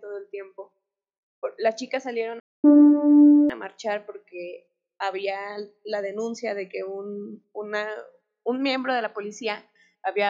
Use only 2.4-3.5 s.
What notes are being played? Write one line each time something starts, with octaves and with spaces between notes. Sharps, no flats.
D4